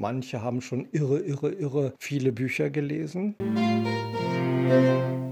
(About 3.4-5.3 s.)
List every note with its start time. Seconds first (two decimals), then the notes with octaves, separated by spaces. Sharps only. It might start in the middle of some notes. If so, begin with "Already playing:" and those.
Already playing: A2 G3
3.57 F4 F5
3.86 A#4
4.14 C3 F3 A#4
4.69 C4 C5